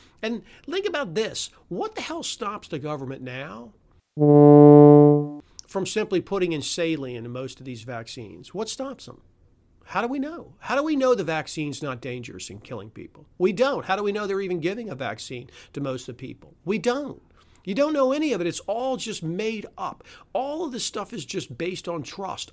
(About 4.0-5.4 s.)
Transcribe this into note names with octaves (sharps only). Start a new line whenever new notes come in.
D3